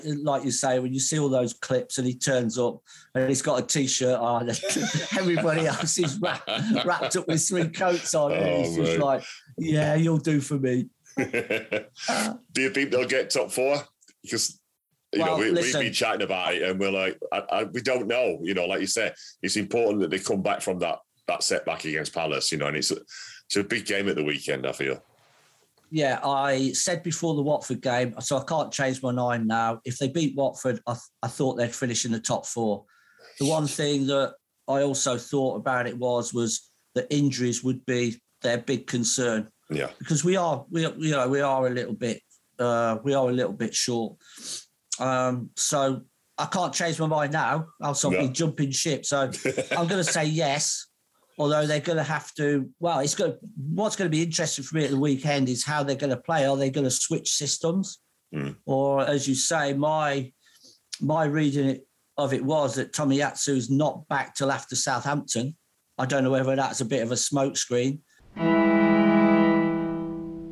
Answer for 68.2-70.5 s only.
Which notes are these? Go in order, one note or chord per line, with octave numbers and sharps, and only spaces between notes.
E3 G3 G#3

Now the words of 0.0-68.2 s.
Like you say, when you see all those clips and he turns up and he's got a t-shirt on, everybody else is wrapped, wrapped up with three coats on, and Oh, he's just like, "Yeah, you'll do for me." do you think they'll get top four? Because you know Well, we, we've been chatting about it, and we're like, I, I, we don't know. You know, like you said, it's important that they come back from that that setback against Palace. You know, and it's a, it's a big game at the weekend. I feel. Yeah, I said before the Watford game, so I can't change my mind now. If they beat Watford, I, I thought they'd finish in the top four. The one thing that I also thought about it was was that injuries would be their big concern. Yeah, because we are we are- you know we are a little bit uh, we are a little bit short. Um, so I can't change my mind now. Else I'll No. be jumping ship. So I'm going to say yes. Although they're going to have to. Well, it's going. What's going to be interesting for me at the weekend is how they're going to play. Are they going to switch systems, Mm. or as you say, my my reading of it was that Tomiyasu's not back till after Southampton. I don't know whether that's a bit of a smokescreen